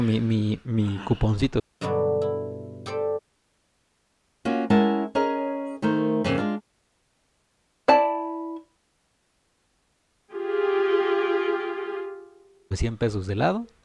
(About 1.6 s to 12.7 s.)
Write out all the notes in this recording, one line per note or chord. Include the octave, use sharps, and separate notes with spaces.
G2 B2 D3 F#3 D4
E4
G4 A4 C5 D5
A#3 C#4 F4 F#4
G#3 C#4 E4 A#4 F#5 A5
C#4 G#4 A#4 C#5 D#5
D#3 A3 A#4 C5
F2 A#2 C#3
G#3 D4 F4
E4 D5 A5
F4 G4 G#4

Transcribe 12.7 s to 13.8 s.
de 100 pesos de helado.